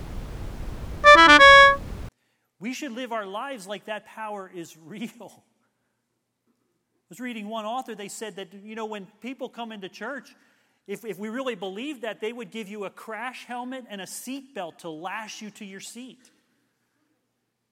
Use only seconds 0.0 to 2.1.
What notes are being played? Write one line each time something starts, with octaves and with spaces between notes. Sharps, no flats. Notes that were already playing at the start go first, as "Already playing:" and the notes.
D5
E4
D4
C#5